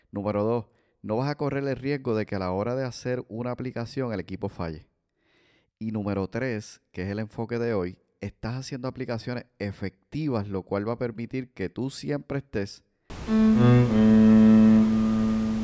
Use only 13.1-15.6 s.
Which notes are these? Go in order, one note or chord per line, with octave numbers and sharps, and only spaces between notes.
A3
B2
A2
A2